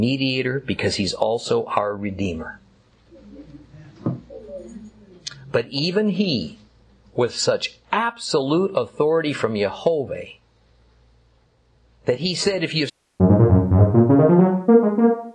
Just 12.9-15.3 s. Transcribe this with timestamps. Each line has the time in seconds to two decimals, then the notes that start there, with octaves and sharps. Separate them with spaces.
13.20 F#2
13.29 G#2
13.39 A#2
13.49 F#2
13.71 F#2
13.78 G#2
13.94 A#2
14.09 C#3
14.18 D#3
14.28 F3
14.38 F#3
14.68 A#3
14.82 G#3
14.98 A#3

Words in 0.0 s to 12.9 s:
mediator because he's also our Redeemer. But even he, with such absolute authority from Jehovah, that he said, If you've